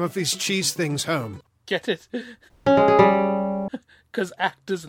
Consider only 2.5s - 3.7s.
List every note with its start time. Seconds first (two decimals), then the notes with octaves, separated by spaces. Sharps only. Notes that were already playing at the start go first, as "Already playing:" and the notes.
2.66 C#4
2.77 G#3
2.88 G#4
2.99 G3